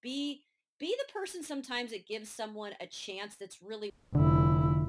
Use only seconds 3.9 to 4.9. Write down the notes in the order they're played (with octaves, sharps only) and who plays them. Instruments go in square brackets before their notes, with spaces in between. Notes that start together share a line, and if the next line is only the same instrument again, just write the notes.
[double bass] F1 E4 [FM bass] D3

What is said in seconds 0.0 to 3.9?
be be the person sometimes that gives someone a chance that's really